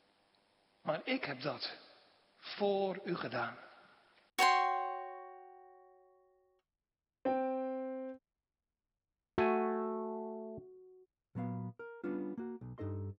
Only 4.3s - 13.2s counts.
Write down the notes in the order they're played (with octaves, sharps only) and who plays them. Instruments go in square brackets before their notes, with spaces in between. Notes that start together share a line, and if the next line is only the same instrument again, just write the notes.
[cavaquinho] F#4 C#5 G5 C6
[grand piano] C4 G5
[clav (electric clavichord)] A3 G#5 [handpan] F#4
[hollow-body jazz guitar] A#2 F#3 B3 F5
A#4
G3 B3 C#4 D4 F4
A#3 F#4
B1
G2 D#4 A4 D#5 C6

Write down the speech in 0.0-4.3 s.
Maar ik heb dat voor u gedaan.